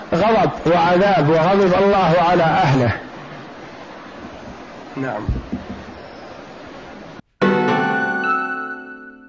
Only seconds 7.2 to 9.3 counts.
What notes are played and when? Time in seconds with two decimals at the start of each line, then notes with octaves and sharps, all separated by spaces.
7.42 D#3 G3 B3 F#4 A4 F#6
7.68 A3 C4 D4
8.24 E6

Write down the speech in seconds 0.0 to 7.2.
غضب وعذاب وغضب الله على أهله. نعم.